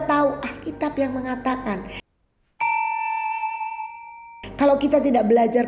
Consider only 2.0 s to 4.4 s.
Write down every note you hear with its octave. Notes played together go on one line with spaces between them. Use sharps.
A5 A#5 D7